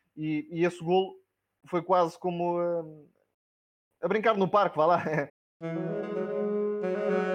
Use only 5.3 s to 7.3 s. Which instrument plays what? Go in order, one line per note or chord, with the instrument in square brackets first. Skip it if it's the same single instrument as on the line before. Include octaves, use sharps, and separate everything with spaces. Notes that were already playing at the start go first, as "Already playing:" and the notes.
[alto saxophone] E3
F#3
G#3
G#3
F#3
G#3
F#3
G#3
F#3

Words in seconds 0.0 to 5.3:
e, e esse golo foi quase como hum, a brincar no parque, vá lá.